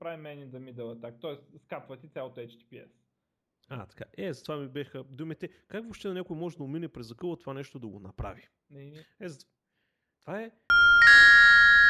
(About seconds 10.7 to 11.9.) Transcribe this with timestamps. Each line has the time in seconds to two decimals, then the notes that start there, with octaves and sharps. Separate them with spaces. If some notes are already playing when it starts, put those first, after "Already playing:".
Already playing: F6
11.02 A#6
11.07 G#6